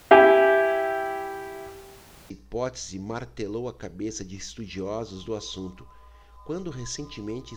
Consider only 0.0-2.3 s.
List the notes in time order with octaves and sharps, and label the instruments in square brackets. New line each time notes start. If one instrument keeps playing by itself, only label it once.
[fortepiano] E4 G4 G#5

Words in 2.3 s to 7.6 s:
hipótese martelou a cabeça de estudiosos do assunto, quando recentemente